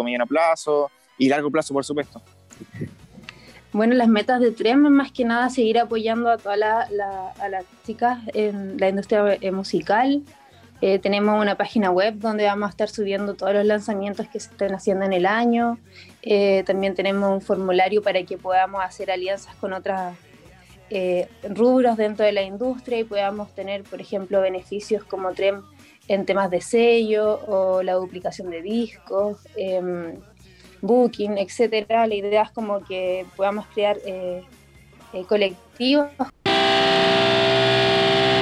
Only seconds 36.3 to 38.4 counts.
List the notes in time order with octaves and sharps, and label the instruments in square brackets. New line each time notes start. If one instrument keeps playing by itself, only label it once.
[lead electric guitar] E4 G4